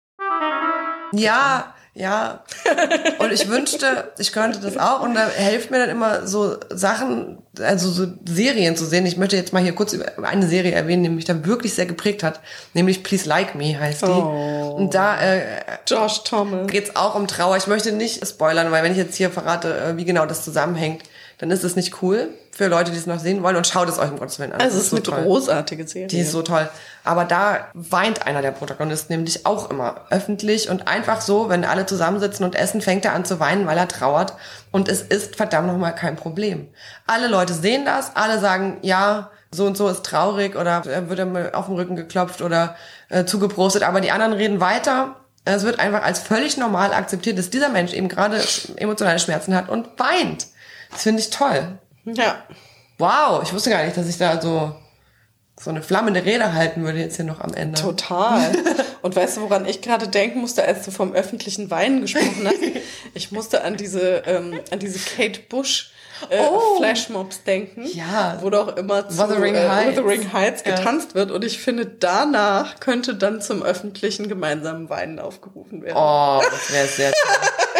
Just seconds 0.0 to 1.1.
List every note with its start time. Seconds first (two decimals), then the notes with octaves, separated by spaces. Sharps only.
0.20 G4
0.30 E4
0.40 D#4
0.51 C#4
0.61 E4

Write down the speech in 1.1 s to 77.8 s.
Ja, ja. Und ich wünschte, ich könnte das auch. Und da hilft mir dann immer so Sachen, also so Serien zu sehen. Ich möchte jetzt mal hier kurz über eine Serie erwähnen, die mich dann wirklich sehr geprägt hat. Nämlich Please Like Me heißt die. Oh. Und da äh, Josh Thomas. geht's auch um Trauer. Ich möchte nicht spoilern, weil wenn ich jetzt hier verrate, äh, wie genau das zusammenhängt, dann ist es nicht cool für Leute, die es noch sehen wollen. Und schaut es euch im Gottes Willen an. Also es ist eine so toll. großartige Serie. Die ist so toll. Aber da weint einer der Protagonisten nämlich auch immer öffentlich und einfach so, wenn alle zusammensitzen und essen, fängt er an zu weinen, weil er trauert. Und es ist verdammt nochmal kein Problem. Alle Leute sehen das, alle sagen, ja, so und so ist traurig oder er wird ihm auf den Rücken geklopft oder äh, zugeprostet, aber die anderen reden weiter. Es wird einfach als völlig normal akzeptiert, dass dieser Mensch eben gerade emotionale Schmerzen hat und weint. Das finde ich toll. ja. Wow, ich wusste gar nicht, dass ich da so, so eine flammende Rede halten würde jetzt hier noch am Ende. Total. Und weißt du, woran ich gerade denken musste, als du vom öffentlichen Weinen gesprochen hast? Ich musste an diese, ähm, an diese Kate Bush äh, Oh. Flashmobs denken, Ja. wo doch immer zu Wuthering äh, Heights. Wuthering Heights Ja. getanzt wird. Und ich finde, danach könnte dann zum öffentlichen gemeinsamen Weinen aufgerufen werden. Oh, das wäre sehr toll.